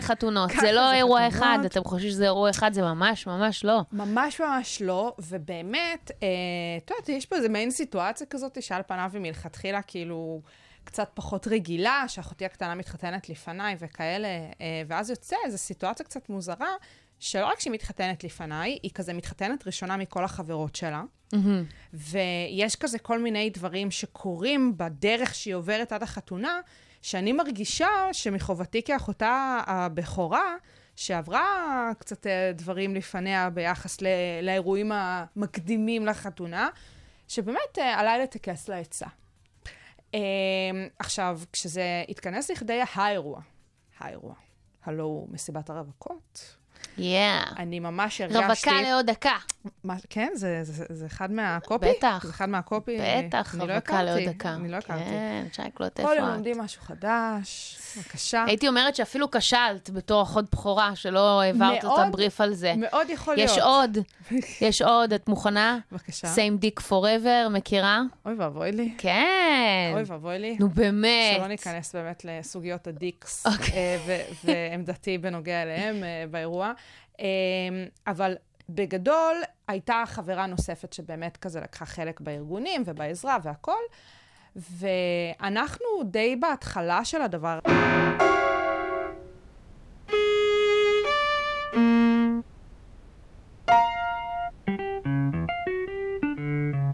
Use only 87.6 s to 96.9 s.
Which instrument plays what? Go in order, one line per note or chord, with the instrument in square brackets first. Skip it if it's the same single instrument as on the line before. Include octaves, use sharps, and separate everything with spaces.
[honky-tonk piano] G#1 E2 A#2 C#4 E4
E4 F#4 G4 C#5 F5
[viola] G#4
D5
A#3
[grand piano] F5 A#5
[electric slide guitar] G3
G4
C#3
E2
F5
F#4
G4
D4
D3
C#3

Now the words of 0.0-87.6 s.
חתונות, ככה זה לא זה אירוע חתונות. אחד, אתם חושבים שזה אירוע אחד, זה ממש ממש לא. ממש ממש לא, ובאמת, אה, את יודעת, יש פה איזה מעין סיטואציה כזאת שעל פניו היא מלכתחילה כאילו קצת פחות רגילה, שאחותי הקטנה מתחתנת לפניי וכאלה, אה, ואז יוצא איזו סיטואציה קצת מוזרה, שלא רק שהיא מתחתנת לפניי, היא כזה מתחתנת ראשונה מכל החברות שלה. ויש כזה כל מיני דברים שקורים בדרך שהיא עוברת עד החתונה, שאני מרגישה שמחובתי כאחותה הבכורה, שעברה קצת אה, דברים לפניה ביחס ל- לאירועים המקדימים לחתונה, שבאמת אה, עליי לטכס לעצה. אה, עכשיו, כשזה התכנס לכדי האירוע, האירוע, הלו הוא מסיבת הרווקות, יאה. אני ממש הרגשתי... רווקה לעוד דקה. מה, כן? זה, זה, זה אחד מהקופי? בטח. זה אחד מהקופי? בטח, לא רווקה לעוד הכרתי, דקה. אני לא הכרתי. כן, שייקלוט, כל איפה יום? לומדים משהו חדש, בבקשה. הייתי אומרת שאפילו כשלת בתור אחות בכורה, שלא העברת את מאוד, הבריף על זה. מאוד יכול להיות. יש עוד, יש עוד, את מוכנה? בבקשה. same dick forever, מכירה? אוי ואבוי לי. כן. אוי ואבוי לי. נו באמת. שלא ניכנס באמת לסוגיות הדיקס אוקיי. אה, ועמדתי בנוגע אליהם אה, באירוע. אה, אבל בגדול, הייתה חברה נוספת שבאמת כזה לקחה חלק בארגונים ובעזרה והכול. ואנחנו די בהתחלה של הדבר